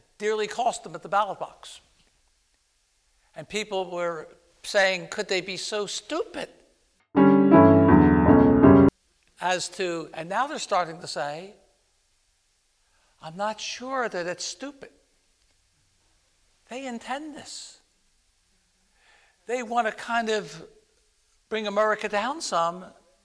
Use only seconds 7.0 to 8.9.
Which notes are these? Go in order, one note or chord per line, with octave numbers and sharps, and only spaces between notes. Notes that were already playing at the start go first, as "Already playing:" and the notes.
D3 G3 C#4
G2 E3 A3 C#4 E4
E2 D3 F#3
C#2 B2 A3 C#4
F#2 C#3 G3 C#4 G4